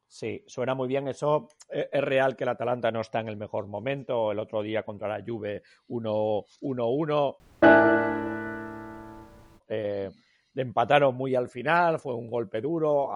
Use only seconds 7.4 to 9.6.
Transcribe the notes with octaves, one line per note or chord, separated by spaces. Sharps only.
A2 D4 A#4 E5 G#5 F#6